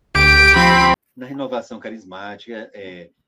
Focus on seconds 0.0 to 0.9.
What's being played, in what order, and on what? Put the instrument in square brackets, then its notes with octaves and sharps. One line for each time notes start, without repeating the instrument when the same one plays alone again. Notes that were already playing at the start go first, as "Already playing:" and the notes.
[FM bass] D2 [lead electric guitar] G4 [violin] D7
[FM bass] F3 [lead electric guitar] C4 [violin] B5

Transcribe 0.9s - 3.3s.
na renovação carismática, é,